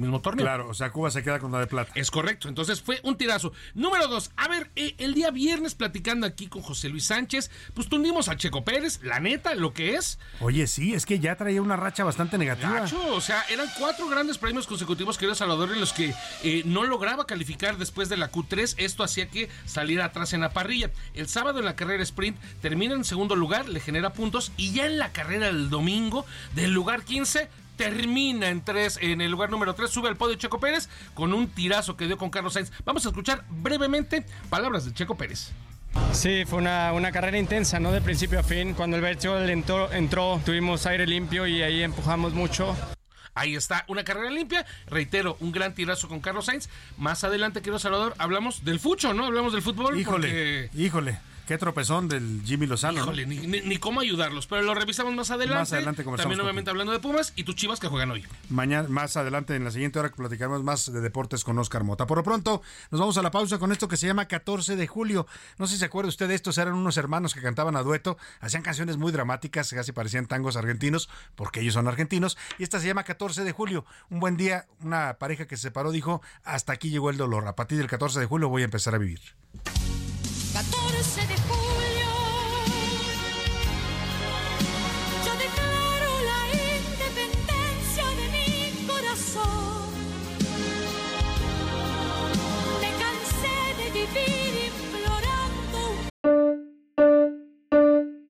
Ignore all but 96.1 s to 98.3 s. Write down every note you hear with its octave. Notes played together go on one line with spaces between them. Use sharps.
D4
D4
D4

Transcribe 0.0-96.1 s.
mismo torneo. Claro, o sea, Cuba se queda con la de plata. Es correcto, entonces fue un tirazo. Número dos, a ver, eh, el día viernes platicando aquí con José Luis Sánchez, pues tundimos a Checo Pérez, la neta, lo que es. Oye, sí, es que ya traía una racha bastante negativa. Nacho, o sea, eran cuatro grandes premios consecutivos, querido Salvador, en los que eh, no lograba calificar después de la Q3. Esto hacía que saliera atrás en la parrilla. El sábado en la carrera sprint termina en segundo lugar, le genera puntos y ya en la carrera del domingo, del lugar 15, termina en tres, en el lugar número 3, sube al podio Checo Pérez con un tirazo que dio con Carlos Sainz. Vamos a escuchar brevemente palabras de Checo Pérez. Sí, fue una, una, carrera intensa, ¿no? De principio a fin. Cuando el vertical entró, entró, tuvimos aire limpio y ahí empujamos mucho. Ahí está, una carrera limpia. Reitero, un gran tirazo con Carlos Sainz. Más adelante, quiero Salvador, hablamos del fucho, ¿no? Hablamos del fútbol. Híjole, porque... híjole. Qué tropezón del Jimmy Lozano. Híjole, ni, ni, ni, cómo ayudarlos, pero lo revisamos más adelante. Más adelante También obviamente hablando de Pumas y tus chivas que juegan hoy. Mañana, más adelante, en la siguiente hora, que platicaremos más de deportes con Oscar Mota. Por lo pronto, nos vamos a la pausa con esto que se llama 14 de julio. No sé si se acuerda usted de estos, eran unos hermanos que cantaban a dueto, hacían canciones muy dramáticas, casi parecían tangos argentinos, porque ellos son argentinos. Y esta se llama 14 de julio. Un buen día, una pareja que se separó dijo, hasta aquí llegó el dolor. A partir del 14 de julio voy a empezar a vivir. 14 de